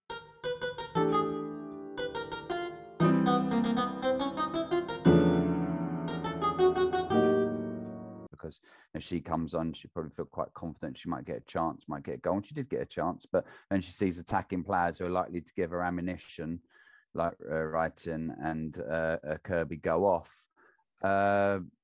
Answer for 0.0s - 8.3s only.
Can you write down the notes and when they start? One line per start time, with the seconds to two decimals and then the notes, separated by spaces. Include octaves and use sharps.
0.10 A#4
0.44 B4
0.62 B4
0.78 A#4
0.95 E3 A3 D4 G4 A4
1.12 G#4
1.98 B4
2.15 A#4
2.32 A#4
2.50 F4
3.00 E3 G3 C4 D#4
3.26 B3
3.51 A#3
3.64 A#3
3.77 B3
4.03 C4
4.20 C#4
4.37 D#4
4.54 E4
4.71 F4
4.89 A#4
5.05 E2 C#3 F3 A3 D4 B4
6.08 A#4
6.24 A4
6.42 G#4
6.59 F#4
6.76 F#4
6.93 F#4
7.10 A2 F#3 A#3 D#4 F#4 G4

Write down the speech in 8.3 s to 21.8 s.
because as she comes on, she probably feel quite confident she might get a chance, might get a goal. And she did get a chance, but then she sees attacking players who are likely to give her ammunition, like uh, Reiten and uh, uh, Kirby, go off. Uh,